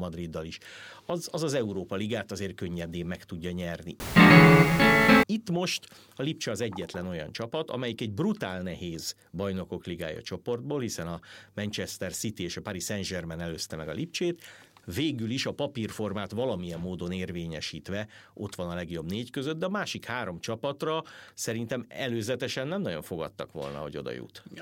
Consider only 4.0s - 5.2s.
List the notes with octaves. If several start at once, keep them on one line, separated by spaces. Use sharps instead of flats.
F3 G#3 A#3 D4 F#4
D3 E3 G#4 C#5
A3 C#4
A3 C4 C#4